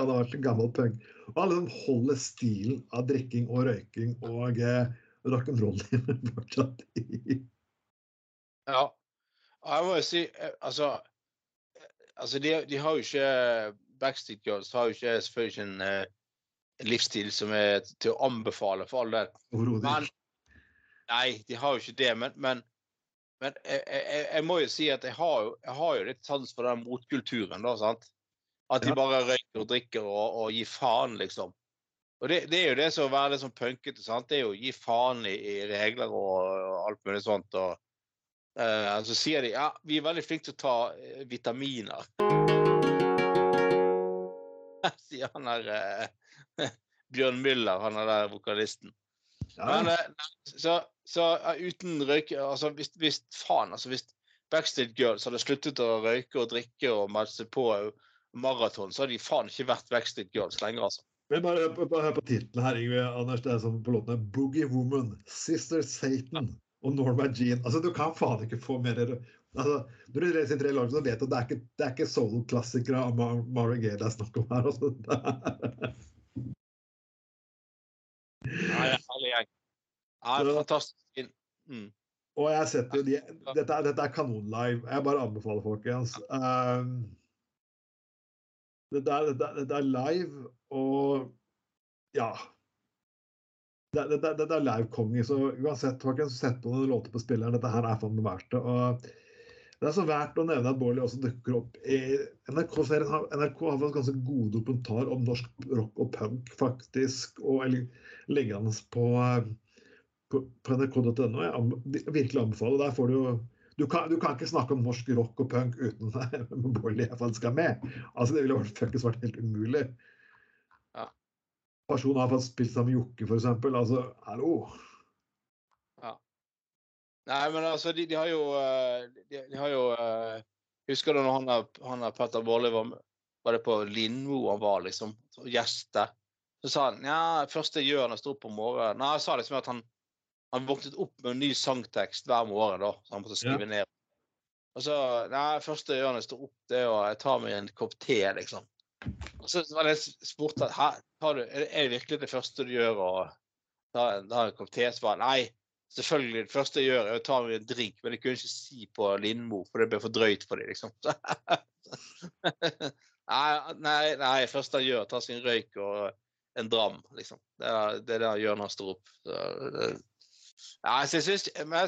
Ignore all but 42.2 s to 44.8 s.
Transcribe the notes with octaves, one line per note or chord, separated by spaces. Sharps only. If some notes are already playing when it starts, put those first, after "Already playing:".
Already playing: G#3 F#4
D#3
G#3 F#4
F#3
C#4 A#4
F#3
C#4 A#4
F#3
C#4 A#4
F#3